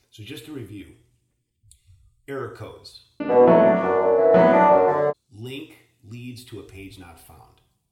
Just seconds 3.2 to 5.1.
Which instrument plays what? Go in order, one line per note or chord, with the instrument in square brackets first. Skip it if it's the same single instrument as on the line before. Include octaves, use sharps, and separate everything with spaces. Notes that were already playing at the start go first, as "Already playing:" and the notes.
Already playing: [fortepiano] D4
[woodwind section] B2 [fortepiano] B3
[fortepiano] E3
[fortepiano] F#3 [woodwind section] A3
[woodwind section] D4
F#2
F#2
E3
[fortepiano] F#3 [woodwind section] B3
[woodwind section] D4
F#2
D3